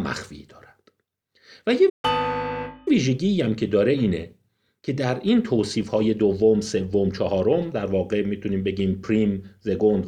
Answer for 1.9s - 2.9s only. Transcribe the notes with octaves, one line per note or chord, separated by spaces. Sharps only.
G#1 B3 A5 D#6 F#7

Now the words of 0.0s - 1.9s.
مخفی دارد و یه